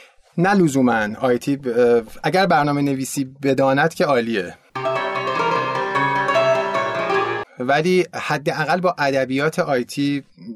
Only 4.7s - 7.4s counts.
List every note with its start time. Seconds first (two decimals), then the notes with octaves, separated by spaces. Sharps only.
4.75 C3 G4
4.85 E5
4.95 G3 C#5
5.15 C3 C#5
5.27 C5
5.35 E3 G3 A#4
5.51 C3 C5
5.75 G3
5.95 C#3 C#5
6.15 G3
6.28 C#5
6.34 C3 E5
6.55 G3
6.74 A#2 C#5
6.95 F3 G#3
7.10 G4
7.14 A#2 G#4